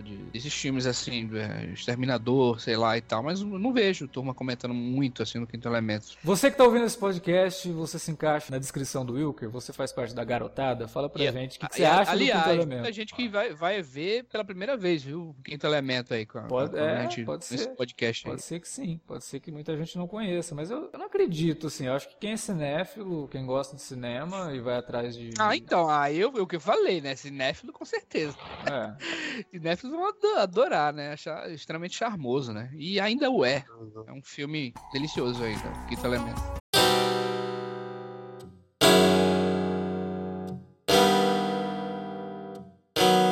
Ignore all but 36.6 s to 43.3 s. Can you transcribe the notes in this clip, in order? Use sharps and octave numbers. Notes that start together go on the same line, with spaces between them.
B2 G3 C4 D#4 G4
F#2 D#3 G#3 C#4 E4
G2 D#3 G3 B3
D#3 F#3 B3